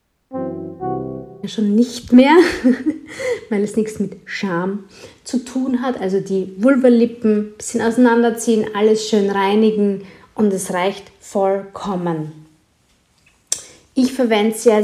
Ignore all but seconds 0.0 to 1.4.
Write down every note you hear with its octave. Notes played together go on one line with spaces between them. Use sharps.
F#2 E3 C4
C2 C3 E3 F#4